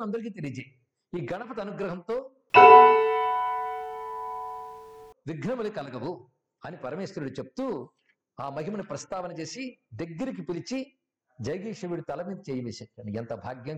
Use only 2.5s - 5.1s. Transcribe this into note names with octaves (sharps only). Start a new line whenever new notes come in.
A4 F#5 B5 E7